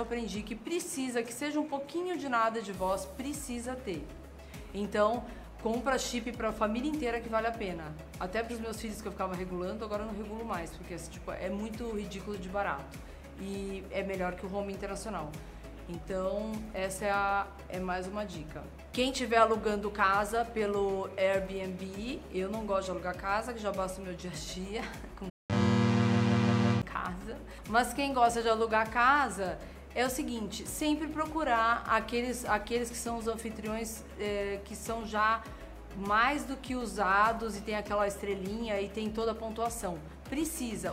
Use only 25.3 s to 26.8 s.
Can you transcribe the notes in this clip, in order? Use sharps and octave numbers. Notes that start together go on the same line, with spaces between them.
G2 A#2